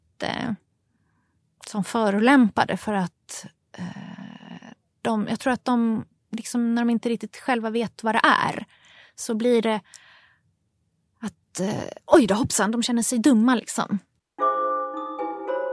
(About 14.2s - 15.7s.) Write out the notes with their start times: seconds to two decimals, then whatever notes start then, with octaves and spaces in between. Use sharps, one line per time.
14.38 D4 F4 G#4 C5 E5 D6
14.94 D#4 D#6
15.19 E4 G4 B4 G#5
15.47 F#4 A#4 C5 C#5 B5 C6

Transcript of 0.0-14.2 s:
eh, som förolämpade för att eh, de, jag tror att de, liksom, när de inte riktigt själva vet vad det är, så blir det att eh, oj då hoppsan, de känner sig dumma liksom.